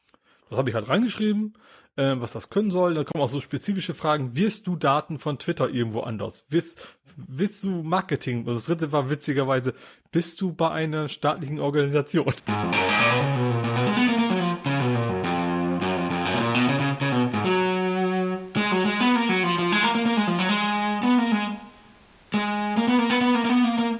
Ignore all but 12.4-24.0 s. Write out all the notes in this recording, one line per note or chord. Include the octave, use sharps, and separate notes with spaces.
G#2
F2
G#2
F#2
G#2
A#2
B2
C#3
B2
A#2
A#2
B2
G#3
B3
A#3
A#3
F#3
F3
C#3
B2
A#2
F#2
F2
F#2
F2
F2
F#2
B2
A#2
B2
C#3
C#3
C#3
B2
G#2
F#3
G#3
F#3
G#3
B3
A#3
F#3
F3
F3
G#3
A#3
A#3
A#3
G#3
F3
F#3
G#3
B3
A#3
G#3
G#3
A#3
B3
A#3
B3
B3
A#3
A#3
B3
A#3
A#3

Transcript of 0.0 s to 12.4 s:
Das habe ich halt reingeschrieben, äh, was das können soll. Da kommen auch so spezifische Fragen. Wirst du Daten von Twitter irgendwo anders? Wirst, wirst du Marketing? Und das dritte war witzigerweise, bist du bei einer staatlichen Organisation?